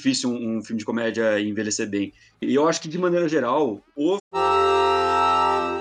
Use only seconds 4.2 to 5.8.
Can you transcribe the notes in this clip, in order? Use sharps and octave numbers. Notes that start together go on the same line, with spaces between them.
F2 F3 G4 A#5 E6